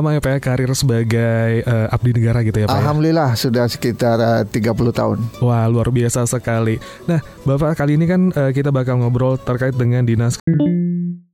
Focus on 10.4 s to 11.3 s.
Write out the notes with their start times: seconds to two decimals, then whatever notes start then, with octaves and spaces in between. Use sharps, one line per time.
10.47 E3
10.53 D3
10.60 D4
10.66 F3